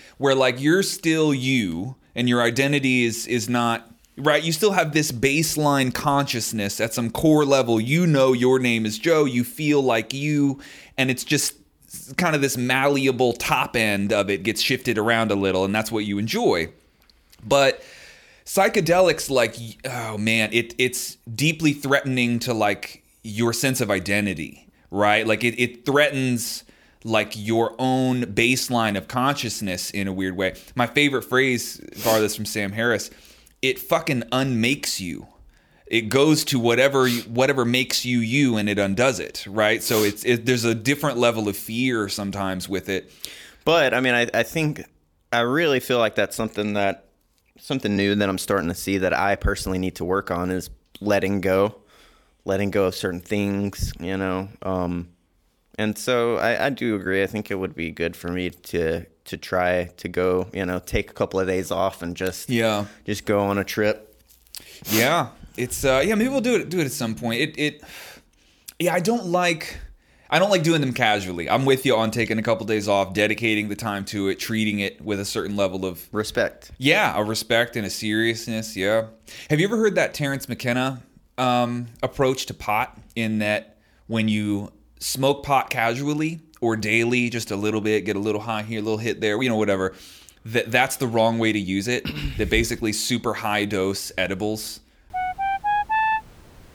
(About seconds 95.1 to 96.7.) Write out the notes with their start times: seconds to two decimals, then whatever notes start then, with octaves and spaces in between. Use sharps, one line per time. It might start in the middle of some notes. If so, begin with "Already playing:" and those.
95.14 F#5
95.38 G5
95.64 G#5
95.89 A5